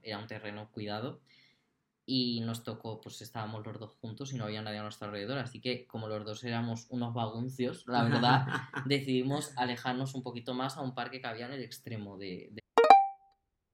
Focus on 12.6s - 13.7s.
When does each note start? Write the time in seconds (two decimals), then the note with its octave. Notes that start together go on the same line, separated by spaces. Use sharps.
12.78 A#4
12.84 D#5
12.90 G5